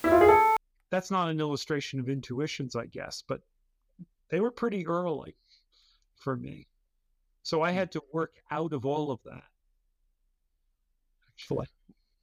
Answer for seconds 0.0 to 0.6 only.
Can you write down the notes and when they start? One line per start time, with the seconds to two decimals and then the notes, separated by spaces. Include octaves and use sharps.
0.04 E4
0.12 F4
0.21 G#4
0.28 A4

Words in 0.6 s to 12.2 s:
that's not an illustration of intuitions, I guess, but they were pretty early for me. So I had to work out of all of that. Actually.